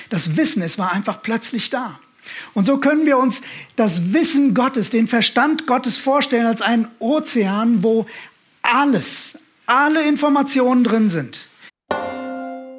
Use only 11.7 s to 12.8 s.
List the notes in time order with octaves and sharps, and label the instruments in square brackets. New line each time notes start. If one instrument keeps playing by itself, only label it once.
[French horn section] C4 [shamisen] D4 [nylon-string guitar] C5 [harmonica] F5